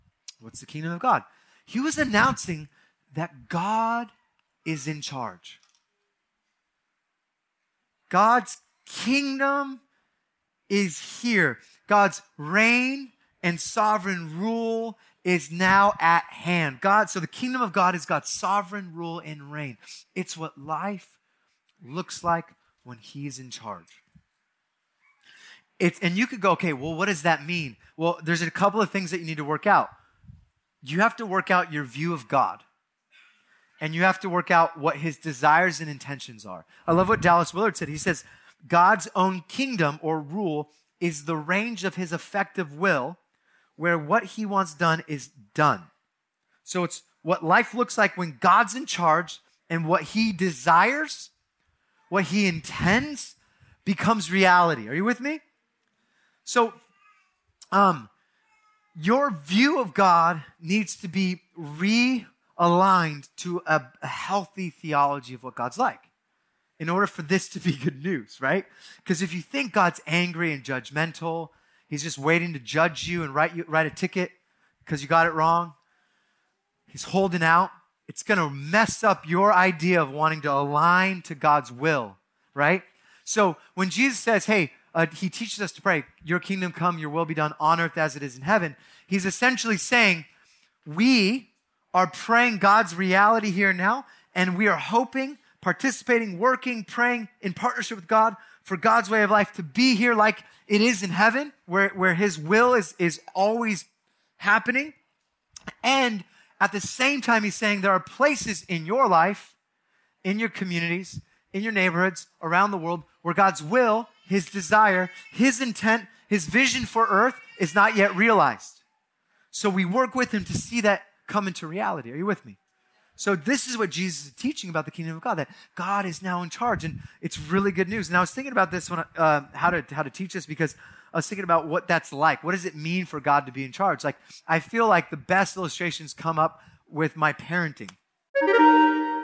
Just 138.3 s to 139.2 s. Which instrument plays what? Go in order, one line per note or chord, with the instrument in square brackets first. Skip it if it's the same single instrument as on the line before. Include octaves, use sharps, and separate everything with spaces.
[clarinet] C#5
D#4
G4
A#4
D#4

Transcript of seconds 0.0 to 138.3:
What's the kingdom of God? He was announcing that God is in charge. God's kingdom is here. God's reign and sovereign rule is now at hand. God, so the kingdom of God is God's sovereign rule and reign. It's what life looks like when He's in charge. It's, and you could go, okay, well, what does that mean? Well, there's a couple of things that you need to work out. You have to work out your view of God. And you have to work out what his desires and intentions are. I love what Dallas Willard said. He says, God's own kingdom or rule is the range of his effective will where what he wants done is done. So it's what life looks like when God's in charge and what he desires, what he intends becomes reality. Are you with me? So, um, your view of God needs to be realigned to a, a healthy theology of what God's like in order for this to be good news, right? Because if you think God's angry and judgmental He's just waiting to judge you and write you write a ticket because you got it wrong. He's holding out. It's going to mess up your idea of wanting to align to God's will, right? So when Jesus says, "Hey," uh, he teaches us to pray, "Your kingdom come, your will be done on earth as it is in heaven." He's essentially saying, we are praying God's reality here now, and we are hoping, participating, working, praying in partnership with God for God's way of life to be here like it is in heaven, where, where his will is, is always happening. And at the same time, he's saying there are places in your life, in your communities, in your neighborhoods, around the world, where God's will, his desire, his intent, his vision for earth is not yet realized. So we work with him to see that come into reality. Are you with me? So this is what Jesus is teaching about the kingdom of God, that God is now in charge. And it's really good news. And I was thinking about this when, uh, how to, how to teach this because I was thinking about what that's like. What does it mean for God to be in charge? Like, I feel like the best illustrations come up with my parenting,